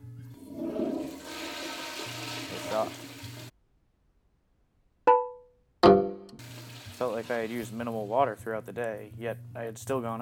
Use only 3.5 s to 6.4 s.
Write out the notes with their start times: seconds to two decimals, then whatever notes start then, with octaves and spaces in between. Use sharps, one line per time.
5.07 B4 A5 B5
5.84 G2 F3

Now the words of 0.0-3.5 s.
I shocked.